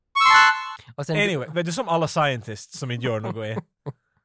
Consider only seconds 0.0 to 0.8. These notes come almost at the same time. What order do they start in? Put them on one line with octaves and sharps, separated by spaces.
C#6 E6 C6 A5 F#6